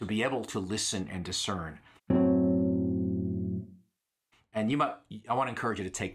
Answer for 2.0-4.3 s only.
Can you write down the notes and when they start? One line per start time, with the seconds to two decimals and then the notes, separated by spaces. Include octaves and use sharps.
2.10 F#2 A2 F#3 C4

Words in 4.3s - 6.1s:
And you might, I want to encourage you to take